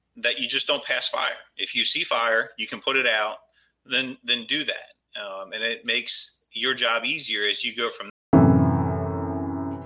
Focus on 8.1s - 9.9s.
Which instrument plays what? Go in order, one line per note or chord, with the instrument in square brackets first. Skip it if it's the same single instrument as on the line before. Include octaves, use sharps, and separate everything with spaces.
[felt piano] F#2 A2 [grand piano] C3 E3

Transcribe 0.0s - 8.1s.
that you just don't pass fire. If you see fire, you can put it out, then then do that, um, and it makes your job easier as you go from